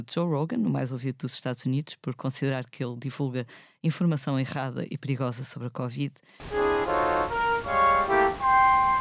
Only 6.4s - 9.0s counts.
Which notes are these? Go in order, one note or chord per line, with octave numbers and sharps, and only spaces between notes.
C4 D4 E4 G#4
D#4 F4 F#4 A4 C5 C#5
A#4
G3 G#3 C#5 F5 C#6
A3 A#3 E4 G4
G5 C6